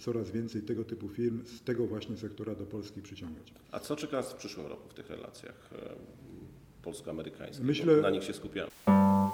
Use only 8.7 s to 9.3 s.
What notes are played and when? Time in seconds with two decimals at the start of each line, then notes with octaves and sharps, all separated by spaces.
8.87 G2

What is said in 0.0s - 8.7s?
coraz więcej tego typu firm z tego właśnie sektora do Polski przyciągać. A co czeka nas w przyszłym roku w tych relacjach e, polsko-amerykańskich? Myślę- na nich się skupiamy.